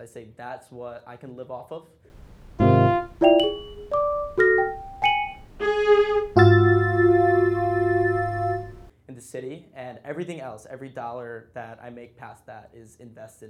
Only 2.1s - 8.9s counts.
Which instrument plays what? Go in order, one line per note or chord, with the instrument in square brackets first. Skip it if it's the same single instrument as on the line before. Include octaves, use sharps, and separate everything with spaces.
[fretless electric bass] G#2 C3 D#3 [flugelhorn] F4
[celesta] E4 F4 D5 E5 G5 F7
G#4 F#7
D5 D6
F#4 A4 F6 A#6
G5
G5 G#5 C#7 D#7 F#7
[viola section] G#4
[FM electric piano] G#2 F4 F#4 F5 E6 A6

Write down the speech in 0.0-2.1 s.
I say that's what I can live off of